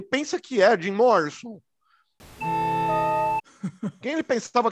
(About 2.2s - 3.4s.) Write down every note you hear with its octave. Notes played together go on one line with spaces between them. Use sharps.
C3 E3 A4 A5
D#5